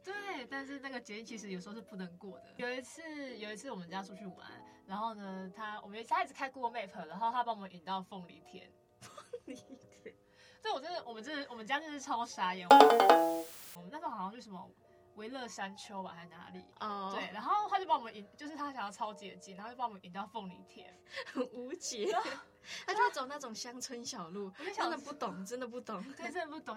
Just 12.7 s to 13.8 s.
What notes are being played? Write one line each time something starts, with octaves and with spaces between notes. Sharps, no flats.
C#4
D3
A#3
G3
E3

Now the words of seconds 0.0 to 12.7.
对，但是那个捷径其实有时候是不能过的。有一次，有一次我们家出去玩，然后呢，他我们他一直开 Google Map，然后他把我们引到凤梨田。凤梨田，对我真的，我们真的，我们家真的是超傻眼。